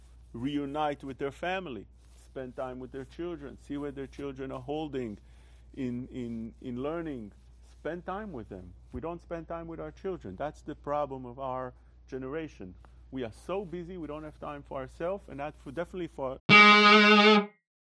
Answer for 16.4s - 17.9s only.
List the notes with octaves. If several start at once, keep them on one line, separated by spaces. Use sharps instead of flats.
G#3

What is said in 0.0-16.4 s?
reunite with their family, spend time with their children, see where their children are holding in, in, in learning, spend time with them. We don't spend time with our children. That's the problem of our generation we are so busy we don't have time for ourselves and not for definitely for